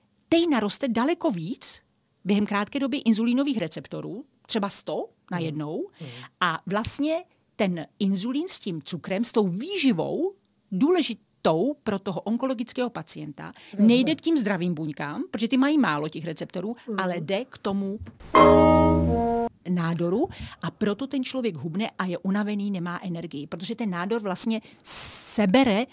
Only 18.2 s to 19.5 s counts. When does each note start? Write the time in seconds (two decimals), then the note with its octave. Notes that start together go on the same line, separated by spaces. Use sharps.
18.35 E2 D#4 G#4 C6
19.07 A#3